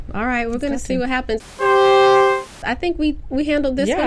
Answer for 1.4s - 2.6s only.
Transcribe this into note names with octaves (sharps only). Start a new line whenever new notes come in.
G4 C5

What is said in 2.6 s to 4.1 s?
I think we we handled this Yeah.